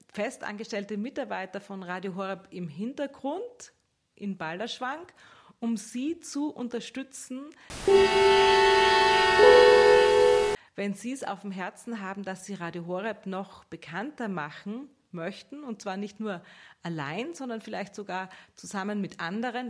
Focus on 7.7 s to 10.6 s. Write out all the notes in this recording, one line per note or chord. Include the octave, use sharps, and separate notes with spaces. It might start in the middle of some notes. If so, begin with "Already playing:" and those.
A3 F#4 G4
G#4 B4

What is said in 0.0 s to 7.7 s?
festangestellte Mitarbeiter von Radio Horeb im Hintergrund in Balderschwank um Sie zu unterstützen,